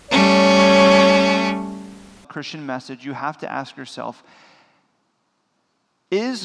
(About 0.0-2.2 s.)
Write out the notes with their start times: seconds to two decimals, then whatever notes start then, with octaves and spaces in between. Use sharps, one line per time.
0.11 G3 A3 C#4 C#5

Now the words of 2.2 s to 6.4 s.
Christian message, you have to ask yourself Is